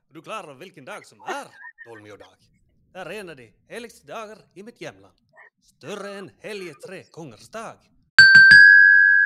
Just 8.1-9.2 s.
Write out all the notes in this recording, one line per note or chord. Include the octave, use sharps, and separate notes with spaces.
G6
G6
G#6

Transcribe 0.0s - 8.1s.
Du klar over hvilken dag som er Dolmio-dag? Det er en av de helligste dager i mitt hjemland. Større enn hellige tre kongers dag.